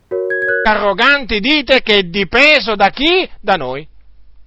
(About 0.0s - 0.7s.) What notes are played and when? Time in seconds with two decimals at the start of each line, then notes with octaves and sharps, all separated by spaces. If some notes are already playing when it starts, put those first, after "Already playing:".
0.11 F#4 A#4 C#5
0.30 G#6
0.42 G#6
0.47 A#4 C#5 F#6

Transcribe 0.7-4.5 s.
arroganti, dite che è dipeso da chi? Da noi.